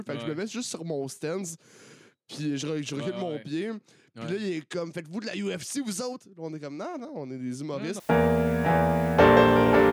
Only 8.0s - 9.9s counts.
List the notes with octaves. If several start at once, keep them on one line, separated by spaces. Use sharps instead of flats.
E2 E3 A#3 A#4
E2 E3 A#3
A#1 A#2 G3 A#3 D4 A4 C5
A4 C5
A#4
A#4
A#2 G3 A#3 D4 A4